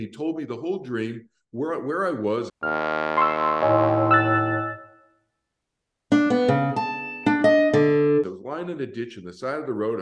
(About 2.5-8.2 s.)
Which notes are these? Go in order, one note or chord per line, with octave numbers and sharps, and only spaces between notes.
D#2 F6
C6 C#6 E6
A2 C#5 D#5 G#5
E6 F#6 A6
D4
B3
C#3
A5
D4
D#5
D3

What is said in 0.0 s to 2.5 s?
He told me the whole dream, where, where I was.